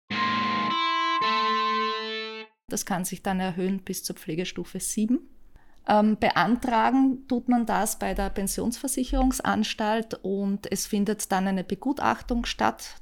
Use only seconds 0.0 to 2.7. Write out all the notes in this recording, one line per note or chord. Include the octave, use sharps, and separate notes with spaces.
G#2 A#3 C6
E4
A4 E5